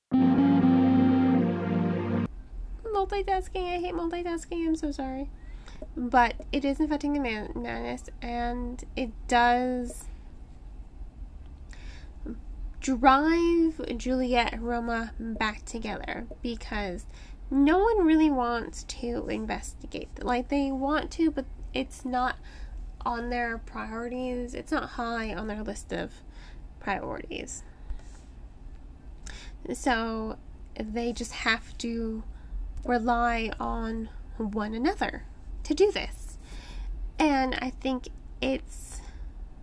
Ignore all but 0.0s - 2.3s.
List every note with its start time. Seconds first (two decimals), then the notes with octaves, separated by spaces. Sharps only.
0.14 G2 F3 A#3 C4
0.38 C#4
0.63 C4